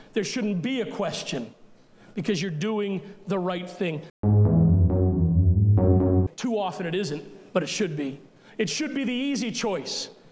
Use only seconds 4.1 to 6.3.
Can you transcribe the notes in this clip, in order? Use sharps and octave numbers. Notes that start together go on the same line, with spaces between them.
G#2
E2
F#2
F#2
E2
F#2
G#2
F#2
F#2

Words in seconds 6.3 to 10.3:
Too often it isn't, but it should be. It should be the easy choice.